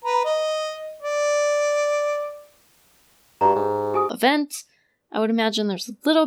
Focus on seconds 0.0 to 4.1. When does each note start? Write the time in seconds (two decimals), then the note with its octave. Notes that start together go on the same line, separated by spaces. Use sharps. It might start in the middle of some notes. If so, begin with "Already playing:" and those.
0.04 B4 A#5
0.25 D#5
1.02 D5
3.41 G2 G4 A#5
3.56 G#2
3.94 G4 G#5 D#6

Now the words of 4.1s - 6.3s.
event. I would imagine there's a little